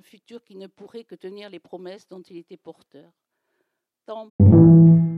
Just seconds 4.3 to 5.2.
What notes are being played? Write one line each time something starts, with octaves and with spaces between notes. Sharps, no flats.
G2
A2
E3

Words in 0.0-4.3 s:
futur qui ne pourrait que tenir les promesses dont il était porteur, tant